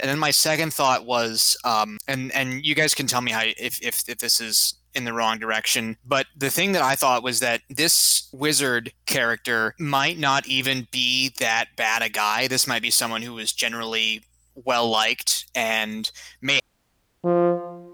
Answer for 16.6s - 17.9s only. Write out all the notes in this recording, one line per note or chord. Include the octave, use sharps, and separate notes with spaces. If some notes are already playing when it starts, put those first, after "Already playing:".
F3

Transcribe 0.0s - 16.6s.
And then my second thought was, um, and and you guys can tell me how if if, if this is in the wrong direction. But the thing that I thought was that this wizard character might not even be that bad a guy. This might be someone who was generally well liked and may